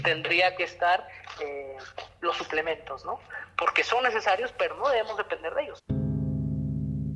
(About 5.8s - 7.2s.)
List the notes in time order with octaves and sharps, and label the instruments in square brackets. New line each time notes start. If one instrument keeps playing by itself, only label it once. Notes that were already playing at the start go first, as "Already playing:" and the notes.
[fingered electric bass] D2 G#2 C3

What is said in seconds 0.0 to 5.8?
tendría que estar eh, los suplementos, ¿no? Porque son necesarios, pero no debemos depender de ellos.